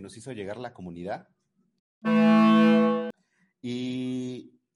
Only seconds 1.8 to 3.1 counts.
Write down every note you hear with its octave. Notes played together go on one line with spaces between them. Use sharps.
E3 A3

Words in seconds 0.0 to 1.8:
nos hizo llegar la comunidad.